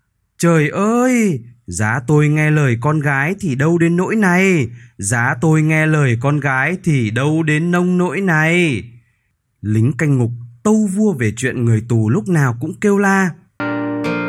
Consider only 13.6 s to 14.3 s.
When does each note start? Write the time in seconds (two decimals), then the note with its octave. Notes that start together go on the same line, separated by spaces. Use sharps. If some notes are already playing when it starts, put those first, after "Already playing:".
Already playing: A#2 G3 D4 A#4
14.04 F3 A#3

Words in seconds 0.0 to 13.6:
Trời ơi, giá tôi nghe lời con gái thì đâu đến nỗi này, giá tôi nghe lời con gái thì đâu đến nông nỗi này. Lính canh ngục tâu vua về chuyện người tù lúc nào cũng kêu la